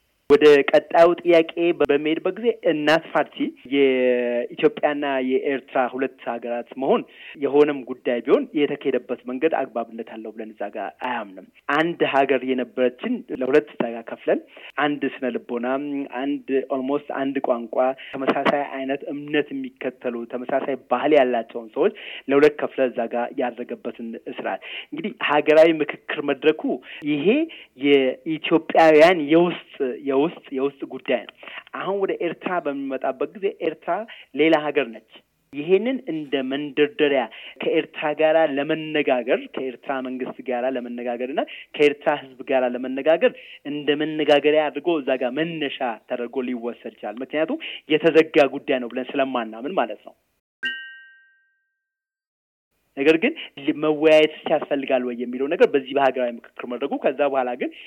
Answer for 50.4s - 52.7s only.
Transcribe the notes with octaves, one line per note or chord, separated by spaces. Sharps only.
G6 A#6 F7 F#7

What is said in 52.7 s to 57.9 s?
ነገር ግን መወያየት ያስፈልጋል ወይ የሚለው ነገር በዚህ በሀገራዊ ምክክር መድረጉ ከዛ በኋላ ግን